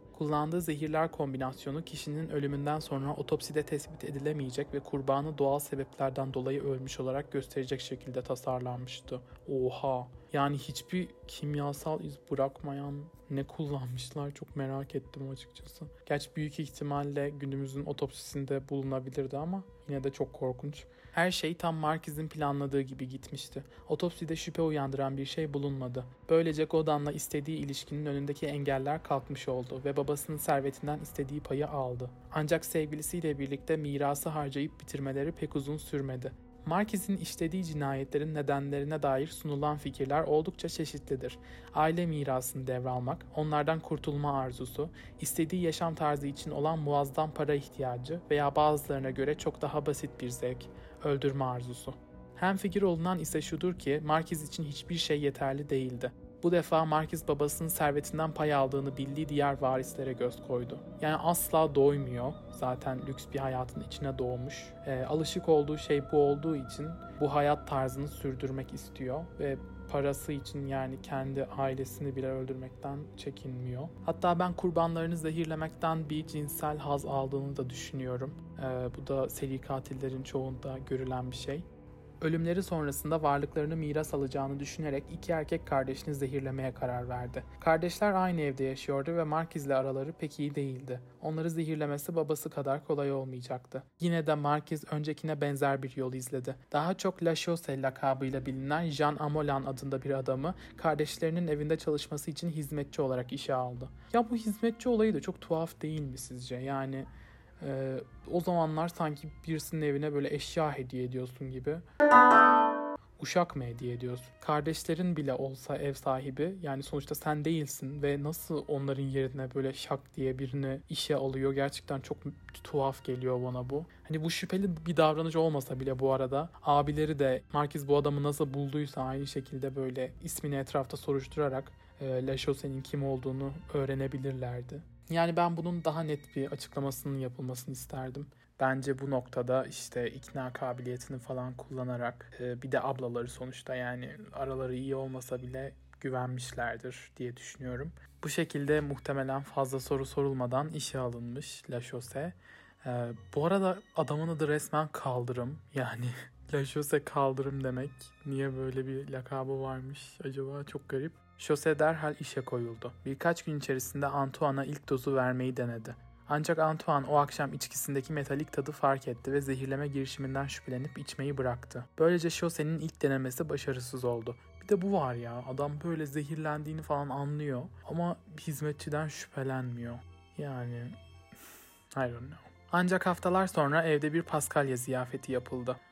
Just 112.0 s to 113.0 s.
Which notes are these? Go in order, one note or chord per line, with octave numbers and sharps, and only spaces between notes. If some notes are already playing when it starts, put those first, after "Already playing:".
Already playing: D4
B3
A3